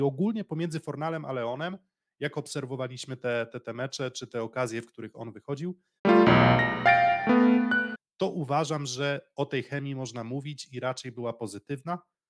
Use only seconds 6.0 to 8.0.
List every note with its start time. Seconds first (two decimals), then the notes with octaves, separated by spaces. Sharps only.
6.05 G3 A3 F4
6.26 B1 E2
6.59 A#6
6.86 F5 G5 A6 A#6 D7
7.27 A3 B3
7.71 F#6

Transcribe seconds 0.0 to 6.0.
I ogólnie pomiędzy Fornalem a Leonem, jak obserwowaliśmy te, te, te mecze, czy te okazje, w których on wychodził,